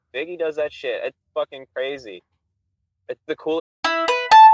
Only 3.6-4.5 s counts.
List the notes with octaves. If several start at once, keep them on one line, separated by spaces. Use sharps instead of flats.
E4
B4
A5